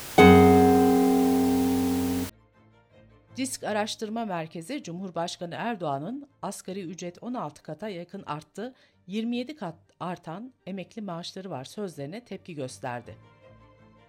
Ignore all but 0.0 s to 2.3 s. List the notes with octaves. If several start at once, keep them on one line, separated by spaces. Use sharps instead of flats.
F#2 C4 G#4 F#5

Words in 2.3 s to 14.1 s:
Disk Araştırma Merkezi Cumhurbaşkanı Erdoğan'ın asgari ücret 16 kata yakın arttı, 27 kat artan emekli maaşları var sözlerine tepki gösterdi.